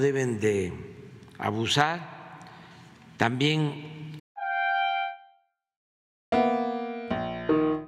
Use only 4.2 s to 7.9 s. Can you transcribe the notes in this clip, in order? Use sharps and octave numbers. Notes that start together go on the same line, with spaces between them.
F5 G5
A#3 B3 E5
A#1
D#3